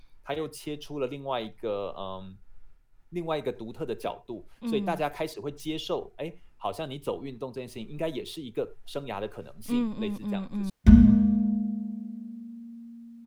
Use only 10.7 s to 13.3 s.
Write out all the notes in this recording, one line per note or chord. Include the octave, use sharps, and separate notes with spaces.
G#3 A#3